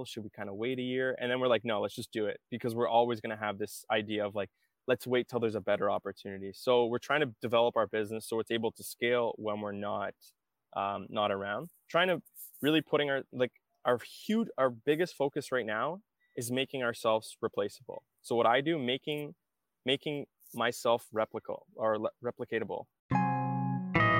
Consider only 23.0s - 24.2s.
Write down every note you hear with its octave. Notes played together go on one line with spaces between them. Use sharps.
C3 F#3 C4 G#5 C6
A1 A#2 E3 D#5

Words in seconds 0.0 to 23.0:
Should we kind of wait a year? And then we're like, no, let's just do it because we're always going to have this idea of like, let's wait till there's a better opportunity. So we're trying to develop our business so it's able to scale when we're not, um, not around. Trying to really putting our, like, our huge, our biggest focus right now is making ourselves replaceable. So what I do, making, making myself replicable or le- replicatable